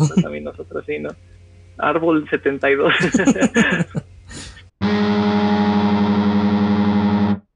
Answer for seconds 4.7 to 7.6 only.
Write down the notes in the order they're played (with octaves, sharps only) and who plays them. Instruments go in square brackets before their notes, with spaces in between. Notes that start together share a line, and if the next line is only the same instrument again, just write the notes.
[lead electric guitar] G2 G#3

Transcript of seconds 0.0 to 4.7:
a todos, también nosotros sí, ¿no? Árbol 72.